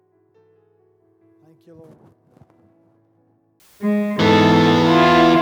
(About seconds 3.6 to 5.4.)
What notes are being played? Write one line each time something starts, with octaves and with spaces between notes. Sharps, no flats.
G#3
G#2 E3 B3 A4
E4 F4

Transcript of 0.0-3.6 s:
Thank you, Lord.